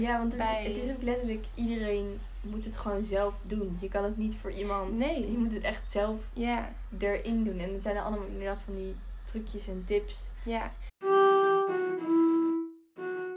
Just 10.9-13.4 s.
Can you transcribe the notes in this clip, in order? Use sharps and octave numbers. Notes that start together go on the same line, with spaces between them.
G4
F#4
E4
F#4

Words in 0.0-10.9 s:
Ja, want het, bij. het is ook letterlijk, iedereen moet het gewoon zelf doen. Je kan het niet voor iemand. Nee. Je moet het echt zelf Ja, erin doen. En het zijn allemaal inderdaad van die trucjes en tips ja.